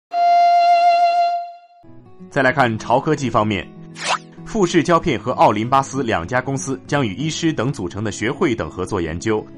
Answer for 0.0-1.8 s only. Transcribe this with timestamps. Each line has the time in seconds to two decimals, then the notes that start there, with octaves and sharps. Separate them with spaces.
0.15 F5